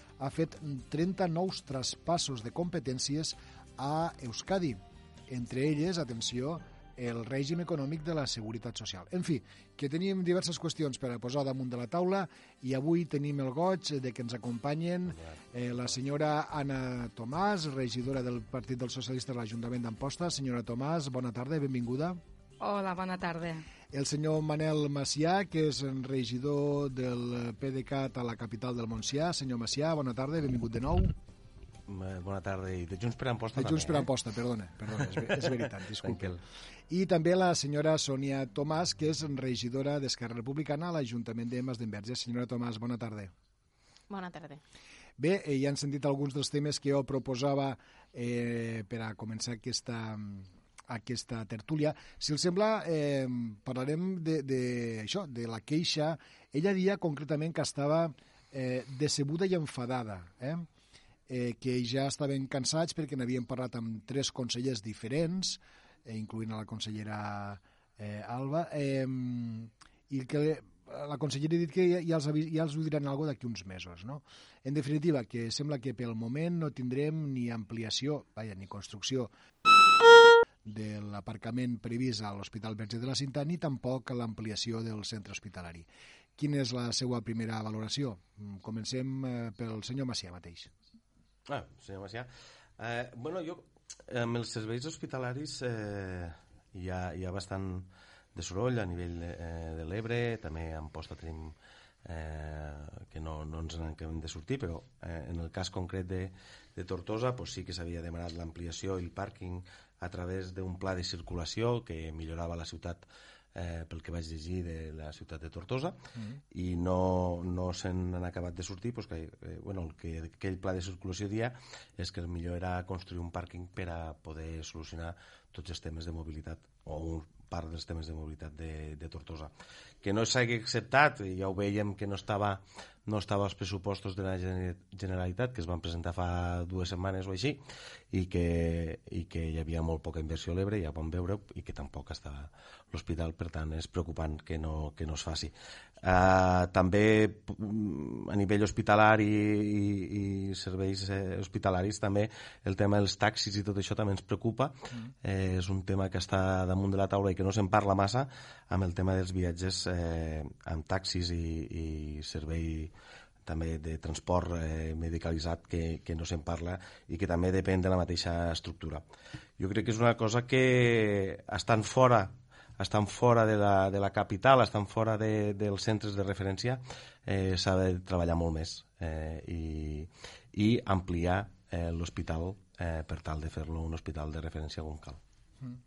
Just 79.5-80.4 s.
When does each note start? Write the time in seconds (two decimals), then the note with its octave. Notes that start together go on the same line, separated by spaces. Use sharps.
79.67 E6
80.03 A#4